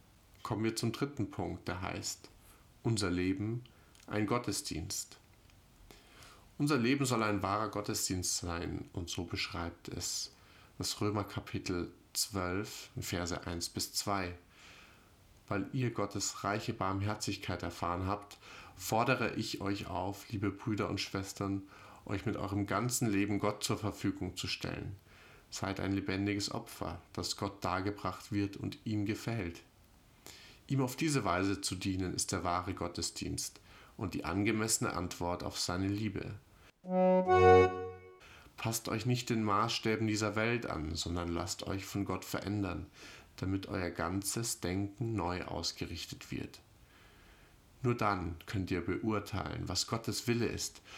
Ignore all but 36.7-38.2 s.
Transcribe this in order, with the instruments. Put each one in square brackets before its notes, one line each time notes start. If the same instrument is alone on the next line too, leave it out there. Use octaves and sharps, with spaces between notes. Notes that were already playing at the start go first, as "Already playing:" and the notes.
[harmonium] F#3
F#2 F#4 F#5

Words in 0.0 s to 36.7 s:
Kommen wir zum dritten Punkt, der heißt, unser Leben ein Gottesdienst. Unser Leben soll ein wahrer Gottesdienst sein und so beschreibt es das Römer Kapitel 12, Verse 1 bis 2. weil ihr Gottes reiche Barmherzigkeit erfahren habt, fordere ich euch auf, liebe Brüder und Schwestern, euch mit eurem ganzen Leben Gott zur Verfügung zu stellen. Seid ein lebendiges Opfer, das Gott dargebracht wird und ihm gefällt. Ihm auf diese Weise zu dienen, ist der wahre Gottesdienst und die angemessene Antwort auf seine Liebe.